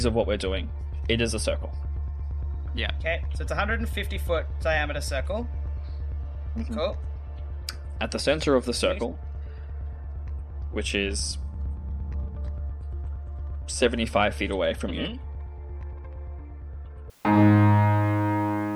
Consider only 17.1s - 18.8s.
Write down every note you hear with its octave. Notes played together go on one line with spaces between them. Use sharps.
G#2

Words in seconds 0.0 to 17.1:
of what we're doing, it is a circle. Yeah. Okay, so it's a 150 foot diameter circle. Mm-hmm. Cool. At the center of the circle, which is 75 feet away from you, mm-hmm.